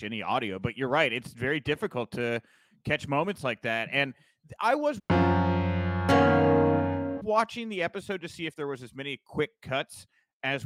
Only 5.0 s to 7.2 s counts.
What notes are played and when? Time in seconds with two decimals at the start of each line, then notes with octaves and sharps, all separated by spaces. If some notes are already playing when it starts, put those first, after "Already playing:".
5.10 F#2 F3
6.09 D#3 A#3 B3 C#4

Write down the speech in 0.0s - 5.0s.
any audio. But you're right; it's very difficult to catch moments like that. And I was